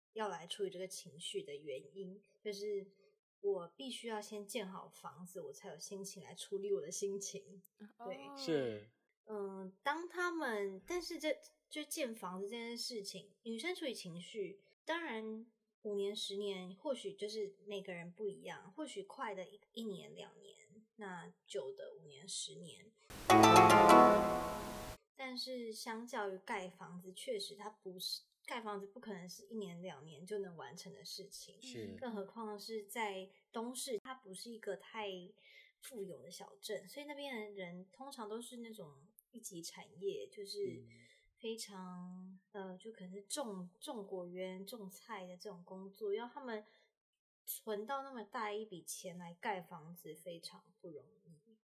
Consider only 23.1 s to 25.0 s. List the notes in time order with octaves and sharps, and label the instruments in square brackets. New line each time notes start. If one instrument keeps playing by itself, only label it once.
[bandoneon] A2 [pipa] F#4 G#4
[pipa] G4 A4
[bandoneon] F3
[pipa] F#4 G#4
[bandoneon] G#3 [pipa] F4 G4
[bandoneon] B3 [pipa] E4 F#4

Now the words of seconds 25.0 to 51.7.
但是相较于盖房子，确实它不是。盖房子不可能是一年两年就能完成的事情，是，更何况是在东市，它不是一个太富有的小镇，所以那边的人通常都是那种一级产业，就是非常、嗯、呃，就可能是种种果园、种菜的这种工作，要他们存到那么大一笔钱来盖房子，非常不容易。